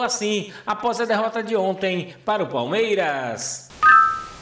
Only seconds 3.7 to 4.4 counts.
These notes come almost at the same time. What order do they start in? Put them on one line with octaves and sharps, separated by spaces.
D#6 G6 A6 E6